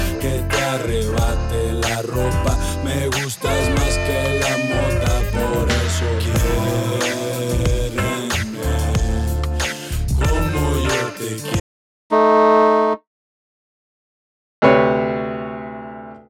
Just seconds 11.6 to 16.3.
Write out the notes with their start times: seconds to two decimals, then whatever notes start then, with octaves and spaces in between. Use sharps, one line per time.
12.11 A3 D#4
14.62 D2 C3 B4 C#5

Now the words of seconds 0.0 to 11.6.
que te arrebate la ropa. Me gustas más que la mota, por eso quiéreme